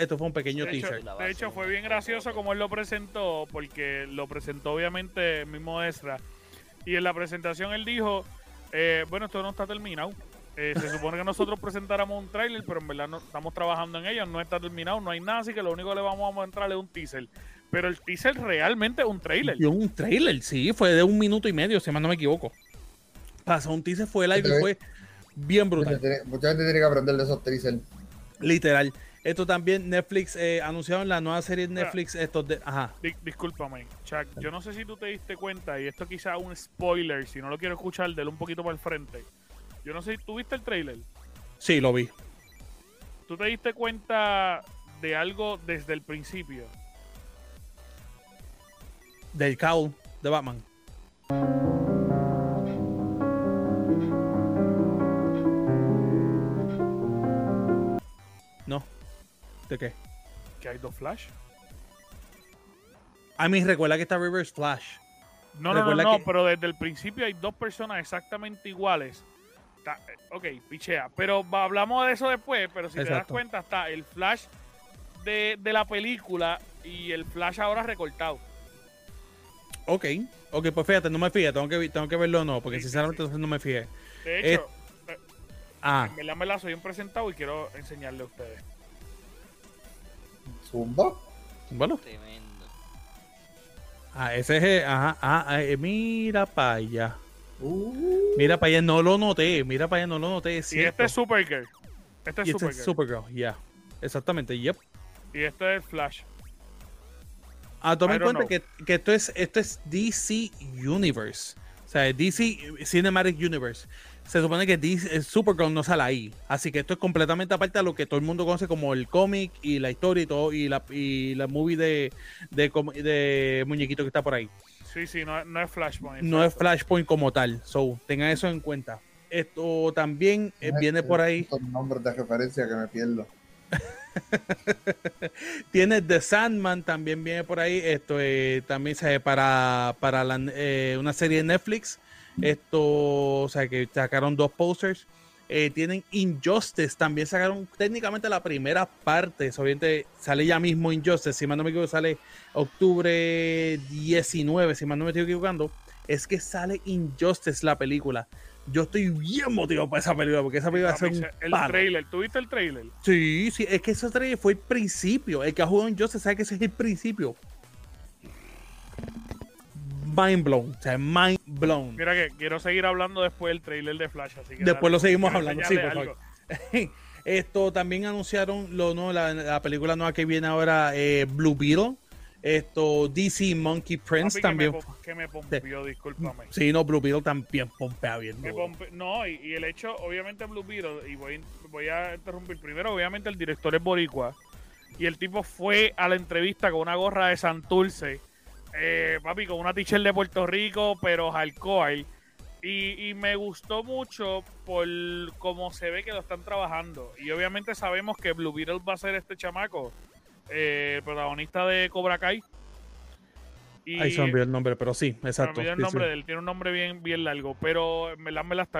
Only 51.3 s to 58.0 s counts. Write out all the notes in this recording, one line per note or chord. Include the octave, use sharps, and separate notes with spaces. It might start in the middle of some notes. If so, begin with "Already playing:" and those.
Already playing: C#3 C#4
C4
E2
G3
C#3
C4
G3
G#2
G#2
C#4
G3
G#2
E3
C#4
G#2
G3
E3
C#4
E3
E4
C3
G#3
E3
E4
G3
F4
A#2
C4
G3
F4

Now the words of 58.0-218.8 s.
No. ¿De qué? Que hay dos Flash. A mí recuerda que está Reverse Flash. No, no, no, no, pero desde el principio hay dos personas exactamente iguales. Eh, ok, pichea. Pero hablamos de eso después, pero si te das cuenta, está el Flash de, la película y el Flash ahora recortado. Ok, ok, pues fíjate, no me fíe, tengo que, tengo que verlo o no, porque sinceramente no me fíe. De hecho, eh, ah. en verdad me soy un presentado y quiero enseñarle a ustedes. Zumba. Bueno. Tremendo. Ah, ese es, ajá, ah, eh, mira para allá. Uh. Mira para allá, no lo noté, mira para allá, no lo noté. y este es Supergirl. Este es este Supergirl. ya. Exactamente, yep. Y este es Flash. Ah, toma en cuenta que, que, esto, es, esto es DC Universe. O sea, DC Cinematic Universe. Se supone que DC, eh, Supergirl no sale ahí. Así que esto es completamente aparte de lo que todo el mundo conoce como el cómic y la historia y todo. Y la, y la movie de, de, de muñequito que está por ahí. Sí, sí, no, no es Flashpoint. No es Flashpoint como tal. So, tengan eso en cuenta. Esto también eh, viene por ahí. nombres de referencia que me pierdo. Tiene The Sandman, también viene por ahí. Esto eh, también se para, para eh, una serie de Netflix. Esto, o sea, que sacaron dos posters. Eh, tienen Injustice, también sacaron técnicamente la primera parte. Obviamente sale ya mismo Injustice, si mal no me equivoco, sale octubre 19, si mal no me estoy equivocando. Es que sale Injustice la película yo estoy bien motivado para esa película, porque esa película va a ser un El trailer, ¿tú viste el trailer? Sí, sí, es que ese trailer fue el principio. El que ha jugado se sabe que ese es el principio. Mind blown, o sea, mind blown. Mira que quiero seguir hablando después del trailer de Flash, así que Después lo seguimos hablando, sí, por favor. Esto también anunciaron lo, no, la, película nueva que viene ahora, eh, Blue Beetle esto, DC Monkey Prince también. Que me, pompió, discúlpame. Sí, no, Blue Beetle también pompea bien. no, y, el hecho, obviamente, Blue Beetle, y voy, voy a interrumpir primero, obviamente, el director es Boricua. Y el tipo fue a la entrevista con una gorra de Santurce. Eh, papi, con una t-shirt de Puerto Rico, pero alcohol. Y, y, me gustó mucho por cómo se ve que lo están trabajando. Y obviamente sabemos que Blue Beetle va a ser este chamaco eh, protagonista de Cobra Kai. Y, Ahí se me olvidó el nombre, pero sí, exacto. el nombre de él, tiene un nombre bien, bien largo, pero me me la está